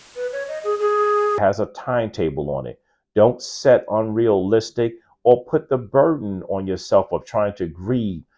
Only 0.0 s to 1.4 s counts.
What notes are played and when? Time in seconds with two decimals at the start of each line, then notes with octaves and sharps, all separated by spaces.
0.16 B4
0.32 C#5
0.48 D#5
0.64 G#4
0.79 G#4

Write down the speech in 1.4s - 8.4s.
has a timetable on it. Don't set unrealistic or put the burden on yourself of trying to grieve